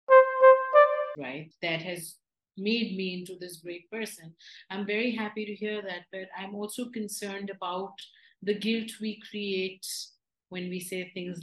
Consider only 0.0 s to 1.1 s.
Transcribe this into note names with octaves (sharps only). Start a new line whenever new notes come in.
C5
C5
D5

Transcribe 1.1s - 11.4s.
right, that has made me into this great person, I'm very happy to hear that. But I'm also concerned about the guilt we create when we say things